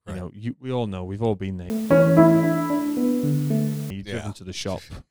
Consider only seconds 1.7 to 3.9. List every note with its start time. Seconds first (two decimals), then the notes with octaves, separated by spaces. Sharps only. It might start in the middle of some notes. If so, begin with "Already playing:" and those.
Already playing: A3
1.90 E3 C#4
2.16 A3 E4
2.43 D4
2.70 D4
2.97 B3
3.23 D3
3.50 A3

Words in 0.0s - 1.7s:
Right. You know, you, we all know we've all been there.